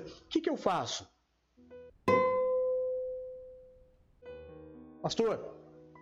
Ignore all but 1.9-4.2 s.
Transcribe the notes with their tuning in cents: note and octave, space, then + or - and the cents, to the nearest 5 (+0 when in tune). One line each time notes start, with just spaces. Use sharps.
C5 -40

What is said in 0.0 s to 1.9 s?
O que, que eu faço?